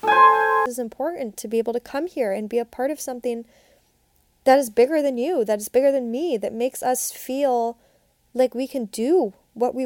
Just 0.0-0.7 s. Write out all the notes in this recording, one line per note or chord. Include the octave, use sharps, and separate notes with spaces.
A4 C5 G#5